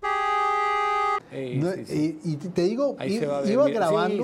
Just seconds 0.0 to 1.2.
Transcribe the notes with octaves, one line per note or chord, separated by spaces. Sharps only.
G4 G#4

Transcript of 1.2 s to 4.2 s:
sí, No, sí, sí. Y, y te digo, Ahí se iba grabando.